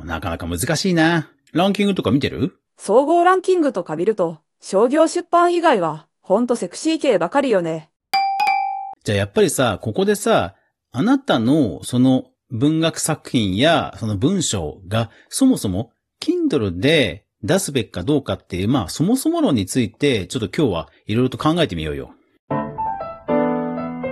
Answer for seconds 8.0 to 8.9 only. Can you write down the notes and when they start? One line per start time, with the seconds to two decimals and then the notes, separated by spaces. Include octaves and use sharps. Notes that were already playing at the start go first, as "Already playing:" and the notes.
8.14 G5
8.40 G#5
8.47 G5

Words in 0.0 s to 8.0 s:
なかなか難しいな。ランキングとか見てる？総合ランキングとか見ると、商業出版以外は、ほんとセクシー系ばかりよね。